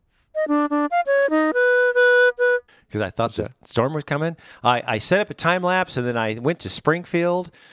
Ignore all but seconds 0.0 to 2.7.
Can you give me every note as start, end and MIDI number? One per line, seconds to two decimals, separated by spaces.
0.35 0.45 75
0.48 0.66 62
0.70 0.86 62
0.91 1.01 77
1.07 1.30 73
1.30 1.51 63
1.54 1.93 71
1.94 2.29 71
2.39 2.55 71